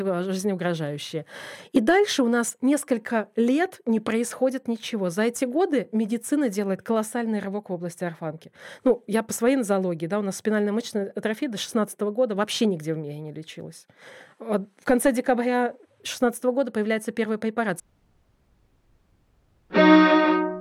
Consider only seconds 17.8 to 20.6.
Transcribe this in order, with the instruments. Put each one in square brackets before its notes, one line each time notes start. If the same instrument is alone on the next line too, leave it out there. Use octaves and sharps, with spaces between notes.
[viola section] F#3 D#4